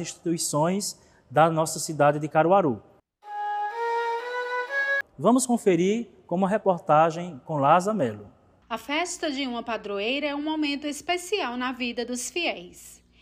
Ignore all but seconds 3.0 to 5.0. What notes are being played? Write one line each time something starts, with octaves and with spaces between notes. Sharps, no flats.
G#4
A#4
B4
C#5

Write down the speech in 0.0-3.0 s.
instituições da nossa cidade de Caruaru.